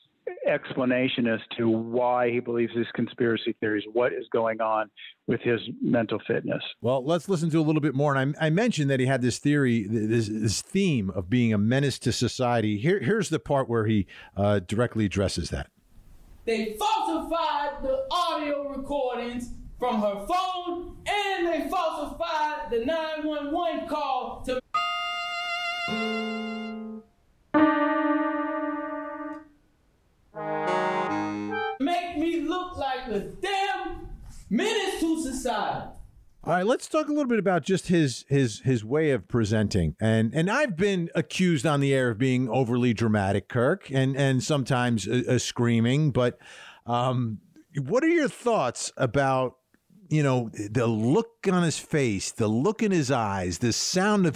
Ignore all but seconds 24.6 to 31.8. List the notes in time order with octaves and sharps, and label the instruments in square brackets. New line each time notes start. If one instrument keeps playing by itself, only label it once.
[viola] F5 [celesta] D#6
[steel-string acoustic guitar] A3 G#4 C5
[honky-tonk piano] D4 D#4
[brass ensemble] D#3 G#3
[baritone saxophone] F#3
G#2
[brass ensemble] G#4 A4 G5